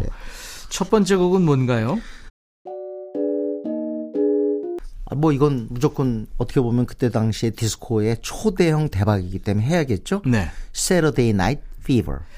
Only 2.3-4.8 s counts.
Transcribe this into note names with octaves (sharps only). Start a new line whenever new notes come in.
F#4 D5 F#5
D4 G#4 B4 D5 F#5
A#3 D#4 A#4 D#5
D4 G#4 B4
F4